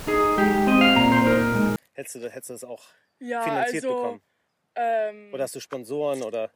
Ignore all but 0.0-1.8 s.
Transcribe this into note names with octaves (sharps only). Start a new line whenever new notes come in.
D#4 G#4
G#3 G4
C4 D#5
F5
A#2 A#5
C5
D#4 A#4
G#3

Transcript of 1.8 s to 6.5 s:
hättest du, hättest du das auch Ja, finanziert also bekommen? ähm, Oder hast du Sponsoren oder?